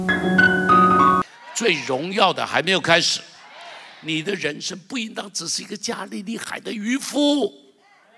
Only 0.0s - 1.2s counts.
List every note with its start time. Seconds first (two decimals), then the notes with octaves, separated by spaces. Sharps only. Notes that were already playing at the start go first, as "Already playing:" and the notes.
Already playing: F#3
0.09 G#6
0.23 F#3
0.38 F#6
0.69 F#3 D#6
0.90 D#6
0.99 C#6